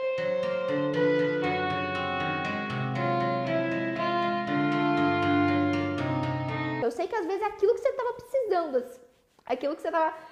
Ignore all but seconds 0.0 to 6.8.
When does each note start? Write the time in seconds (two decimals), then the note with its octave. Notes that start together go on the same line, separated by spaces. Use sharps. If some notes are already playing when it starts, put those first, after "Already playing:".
Already playing: C5
0.18 F#3
0.43 A#3
0.68 D3
0.93 F3 B4
1.19 F3
1.44 F#2 F#4
1.70 C#3
1.95 C4
2.20 D#3
2.45 G#3
2.70 C3
2.95 F#3 F4
3.20 F#3
3.46 F3 E4
3.71 G#3
3.96 G#3 F4
4.22 G#3
4.47 D3 F4
4.72 A3
4.97 G2
5.22 G2
5.48 F#3
5.73 A#3
5.98 C3 D#4
6.23 C3
6.48 A3 D#4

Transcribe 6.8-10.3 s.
Eu sei que às vezes é aquilo que você estava precisando, assim. aquilo que você estava